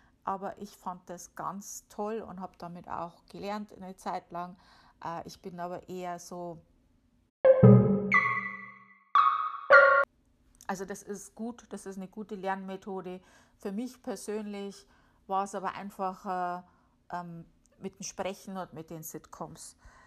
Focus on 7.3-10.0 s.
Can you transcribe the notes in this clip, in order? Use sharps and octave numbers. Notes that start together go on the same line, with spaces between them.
C5
B2 G3 G#4
C#6 B6 C7
C#6 D#6
C5 C#5 C#6 F6 A#6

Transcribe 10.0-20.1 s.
also das ist gut, das ist eine gute Lernmethode. Für mich persönlich war es aber einfacher ähm, mit dem Sprechen und mit den Sitcoms.